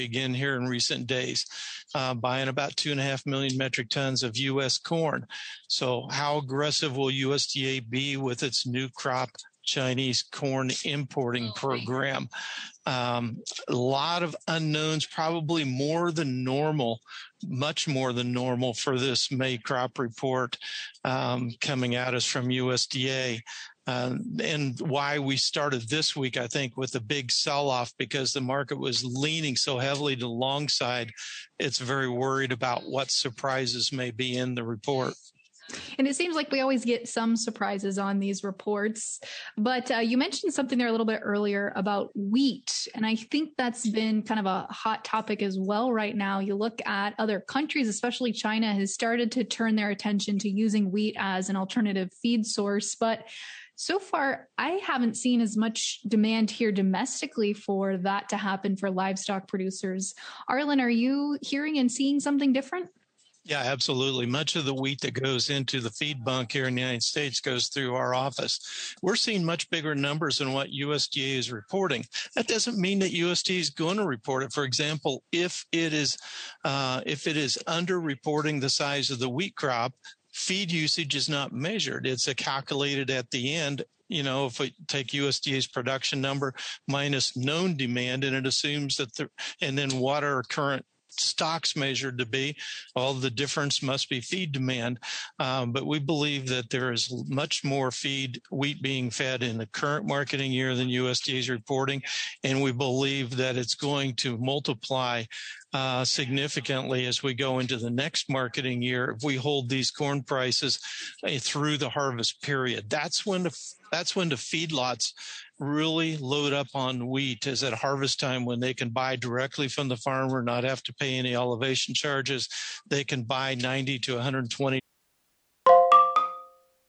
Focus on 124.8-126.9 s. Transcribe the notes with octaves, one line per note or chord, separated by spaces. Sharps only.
C5 F5 C6
D6
D#6